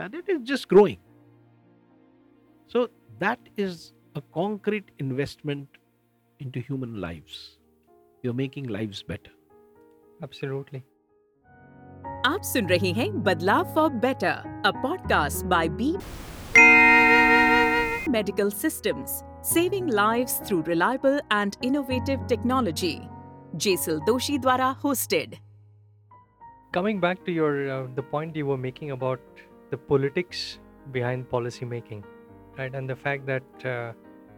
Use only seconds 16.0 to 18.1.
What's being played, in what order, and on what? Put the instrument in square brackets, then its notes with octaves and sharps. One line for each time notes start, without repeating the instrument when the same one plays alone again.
[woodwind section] B3 D#4 A#4 [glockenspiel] C7 D#7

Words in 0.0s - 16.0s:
added. It's just growing. So that is a concrete investment into human lives. You're making lives better. Absolutely. आप सुन रहे हैं बदलाव for better a podcast by B